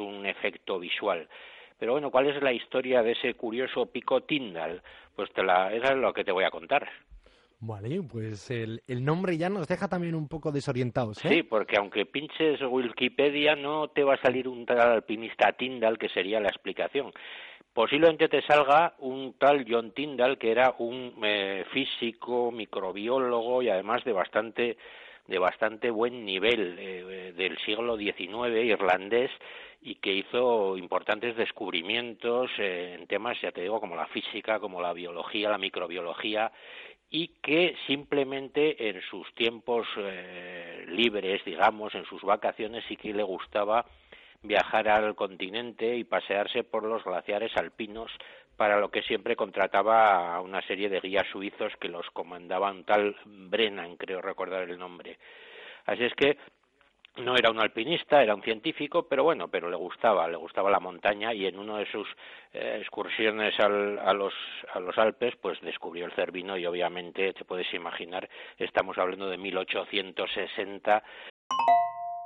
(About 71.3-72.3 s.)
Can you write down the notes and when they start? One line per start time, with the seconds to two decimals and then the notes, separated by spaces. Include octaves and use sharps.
71.51 C6
71.59 A#5
71.68 F5